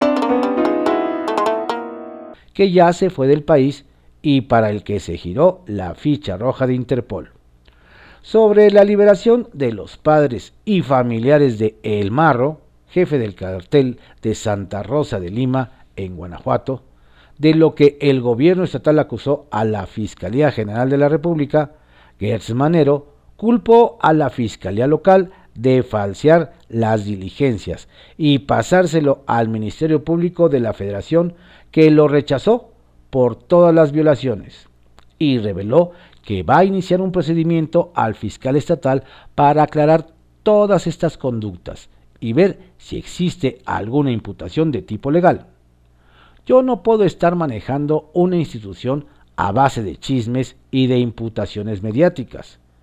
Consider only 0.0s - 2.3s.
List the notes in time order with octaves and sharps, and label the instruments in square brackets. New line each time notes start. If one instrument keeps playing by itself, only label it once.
[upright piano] C4 D4 [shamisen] E4
[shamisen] B3
A#3
[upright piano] B3 C#4
[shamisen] G3
[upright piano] D#4 F4
[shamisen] G#3
[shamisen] G#3 [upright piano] E4 F#4
[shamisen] A3
G#3
A3
A#3